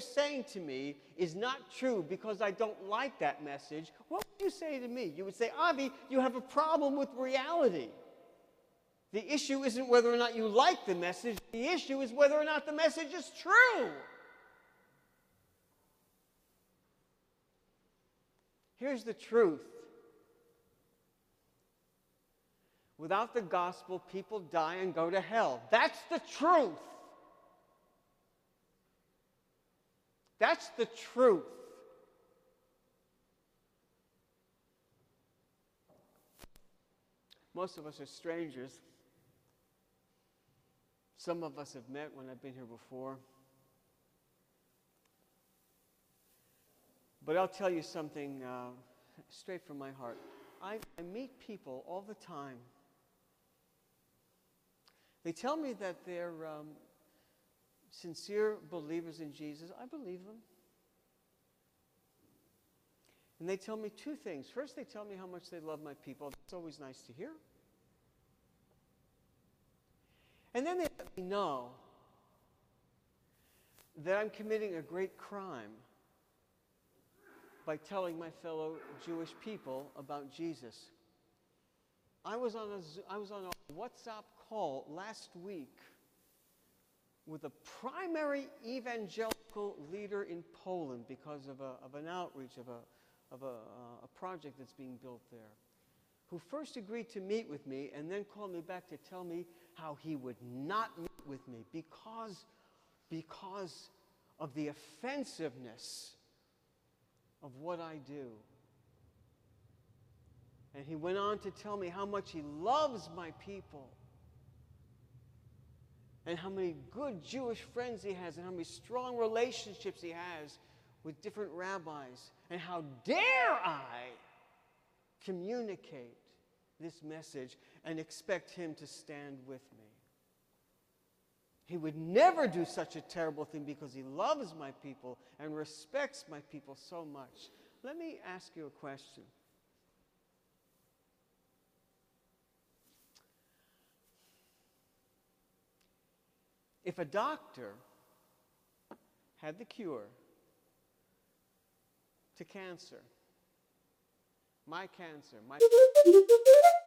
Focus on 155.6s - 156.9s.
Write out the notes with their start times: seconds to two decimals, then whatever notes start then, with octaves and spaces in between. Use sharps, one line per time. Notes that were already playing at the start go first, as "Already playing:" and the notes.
155.61 A#4
155.71 A#4
155.78 C5
155.95 D5
156.05 F4
156.12 G4
156.29 A#4
156.46 C5
156.54 D5
156.63 F5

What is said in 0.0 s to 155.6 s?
saying to me is not true because I don't like that message, what would you say to me? You would say, Avi, you have a problem with reality. The issue isn't whether or not you like the message, the issue is whether or not the message is true. Here's the truth without the gospel, people die and go to hell. That's the truth. That's the truth. Most of us are strangers. Some of us have met when I've been here before. But I'll tell you something uh, straight from my heart. I, I meet people all the time. They tell me that they're um, sincere believers in Jesus. I believe them. And they tell me two things. First, they tell me how much they love my people. That's always nice to hear. And then they let me know that I'm committing a great crime by telling my fellow Jewish people about Jesus. I was on a, I was on a WhatsApp last week with a primary evangelical leader in Poland because of, a, of an outreach, of, a, of a, uh, a project that's being built there who first agreed to meet with me and then called me back to tell me how he would not meet with me because, because of the offensiveness of what I do. And he went on to tell me how much he loves my people and how many good Jewish friends he has and how many strong relationships he has with different rabbis. And how dare I communicate this message and expect him to stand with me. He would never do such a terrible thing because he loves my people and respects my people so much. Let me ask you a question. If a doctor had the cure to cancer, my cancer, my